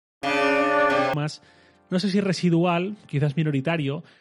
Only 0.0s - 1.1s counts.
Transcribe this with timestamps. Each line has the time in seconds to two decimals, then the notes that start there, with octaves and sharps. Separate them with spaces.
0.23 C#3 D4
0.56 D4
0.90 C3